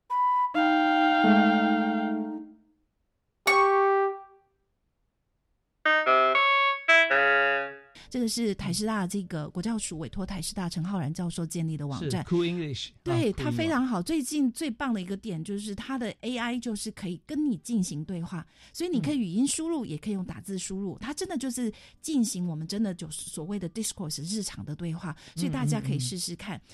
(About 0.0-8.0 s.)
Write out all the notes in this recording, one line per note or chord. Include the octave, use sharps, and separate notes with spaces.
B5
D#4 F5 G5
G#3 A3
G4 C#6
D#4
C3
C#5
E4
C#3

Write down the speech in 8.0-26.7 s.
这个是台师大这个国教署委托台师大陈浩然教授建立的网站。是 Cool English，对，啊它非常好。最近最棒的一个点就是它的 AI 就是可以跟你进行对话，所以你可以语音输入，也可以用打字输入。它真的就是进行我们真的就是所谓的 discourse 日常的对话，所以大家可以试试看。